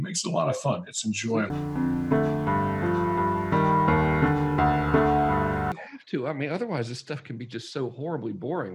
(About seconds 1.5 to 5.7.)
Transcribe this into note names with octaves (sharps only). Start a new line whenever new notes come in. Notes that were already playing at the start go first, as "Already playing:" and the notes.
Already playing: F2 D3
F2
D3 A3
G2
F3
G2
D#3 G3
D#2
D3
D2
D3 A3
G2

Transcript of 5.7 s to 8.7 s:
You have to. I mean, otherwise, this stuff can be just so horribly boring.